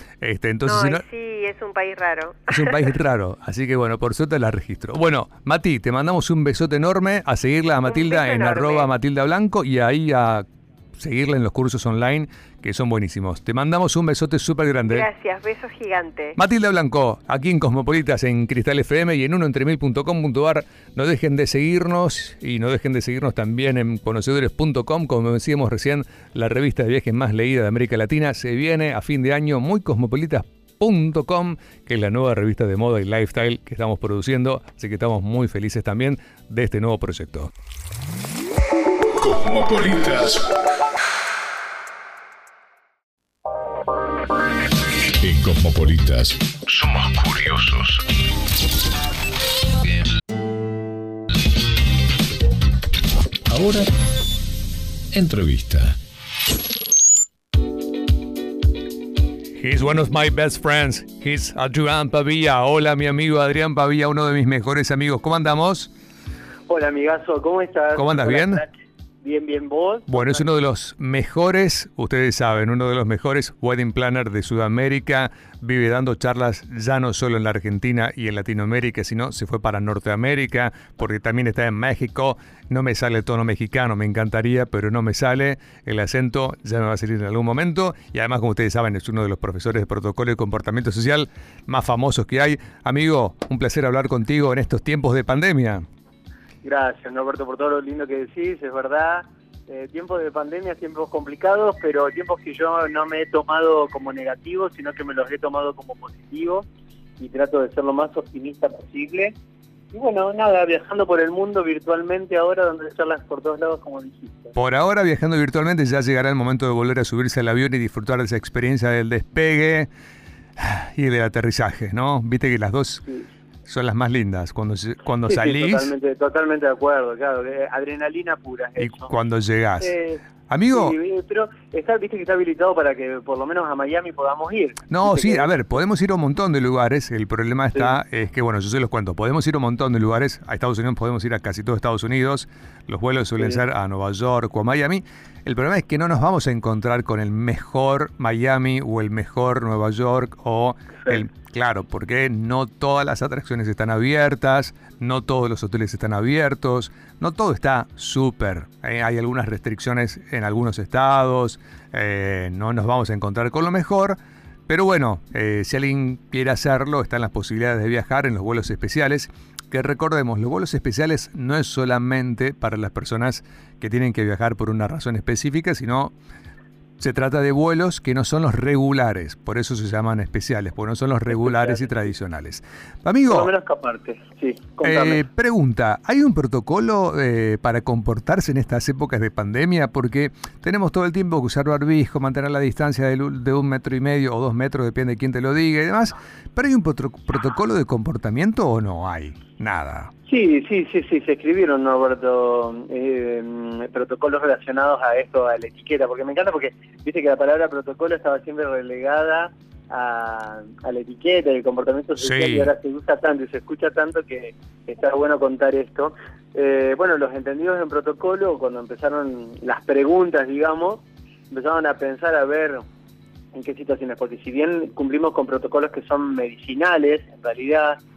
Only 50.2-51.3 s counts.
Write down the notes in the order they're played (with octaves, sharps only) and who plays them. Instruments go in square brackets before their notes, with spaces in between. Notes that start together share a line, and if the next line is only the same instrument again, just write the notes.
[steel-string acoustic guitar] A2 A3